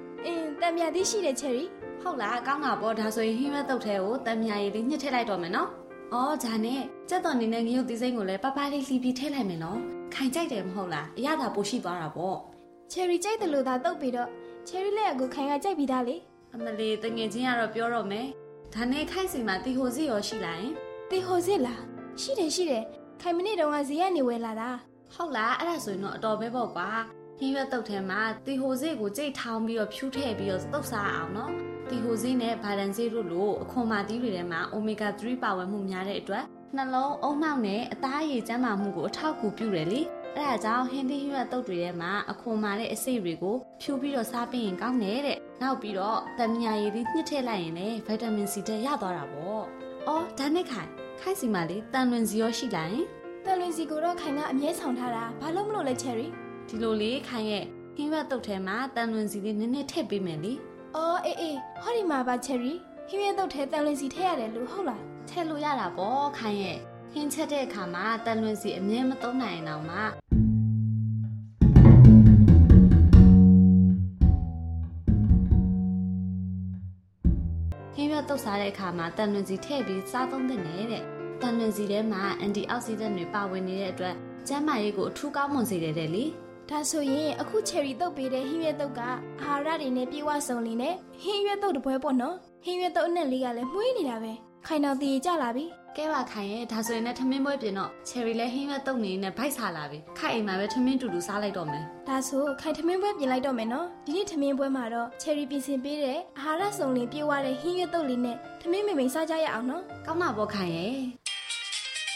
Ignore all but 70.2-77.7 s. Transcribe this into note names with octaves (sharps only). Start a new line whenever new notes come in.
A2
C#3
C#3
A2
B2
A2
G#2
E2
F#2
E2
F#2
E2
G#2
F#2
F#2
E2